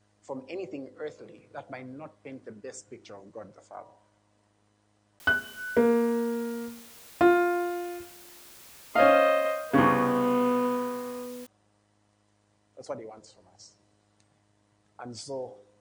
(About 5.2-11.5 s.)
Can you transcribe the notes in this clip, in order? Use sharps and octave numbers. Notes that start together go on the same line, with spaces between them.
F#6
A#3
F4
C#4 C5 D#5 F5
C2 C#3 B3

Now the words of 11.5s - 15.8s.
That's what He wants from us. And so,